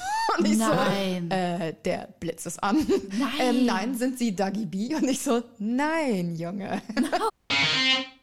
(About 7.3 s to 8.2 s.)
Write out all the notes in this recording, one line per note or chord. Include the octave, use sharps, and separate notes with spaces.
C#3
D#3
C4